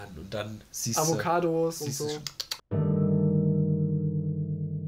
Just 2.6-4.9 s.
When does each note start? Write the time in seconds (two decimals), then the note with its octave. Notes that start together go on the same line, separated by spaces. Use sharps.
2.71 G2 D3 D#3 A3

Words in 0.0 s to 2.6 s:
Und dann siehst du. Avocados und so.